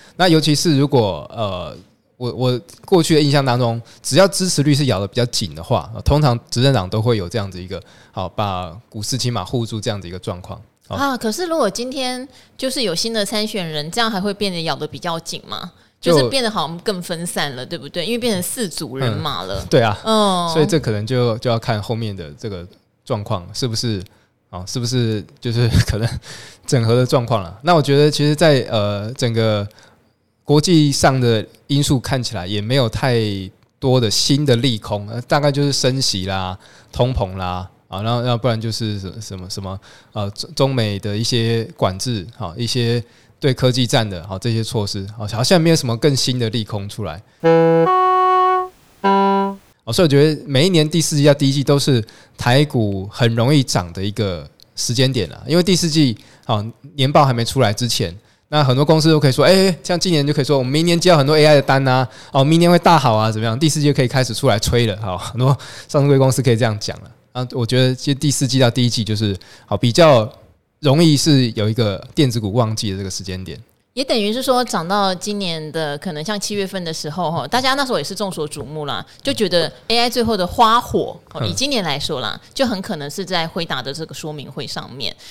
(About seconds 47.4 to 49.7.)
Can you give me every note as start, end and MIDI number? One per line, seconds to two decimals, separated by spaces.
47.45 47.81 52
47.86 48.63 66
49.04 49.50 55